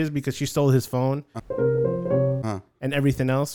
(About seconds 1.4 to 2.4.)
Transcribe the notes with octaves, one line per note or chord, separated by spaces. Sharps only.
C5
C3 A#4
A#4
F3 C5
C5
C3 C#5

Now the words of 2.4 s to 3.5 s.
huh. and everything else